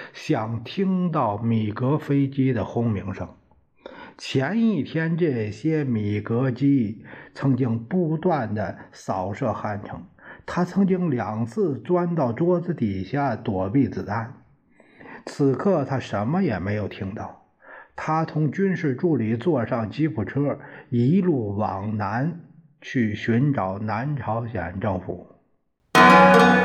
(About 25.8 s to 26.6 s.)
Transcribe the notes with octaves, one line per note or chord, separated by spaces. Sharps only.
F#2 E3 B3
C#4
A#3
B3